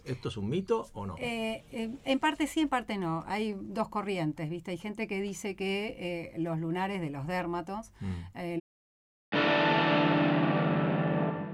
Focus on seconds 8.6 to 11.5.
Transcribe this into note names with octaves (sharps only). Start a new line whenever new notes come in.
G2 D3 E3 D4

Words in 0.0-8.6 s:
¿Esto es un mito o no? Eh, eh, en parte sí, en parte no. Hay dos corrientes, ¿viste? Hay gente que dice que eh, los lunares de los dérmatos, Mm.